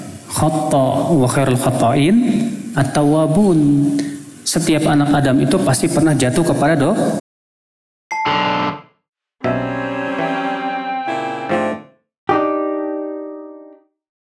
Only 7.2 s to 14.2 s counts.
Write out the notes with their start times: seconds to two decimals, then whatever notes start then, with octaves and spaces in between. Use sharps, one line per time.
8.11 A5 C7
8.27 B1 D3
9.44 B1 B2 F#3 G3 C4 C#4 C5 E5
10.19 E3 G5
11.06 A#2 C#3 E4
11.49 G#2 D3 F3 A3 C4
12.29 D4 D#4 G4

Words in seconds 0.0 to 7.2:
khata wa khairul khata'in at-tawwabun. Setiap anak Adam itu pasti pernah jatuh kepada do,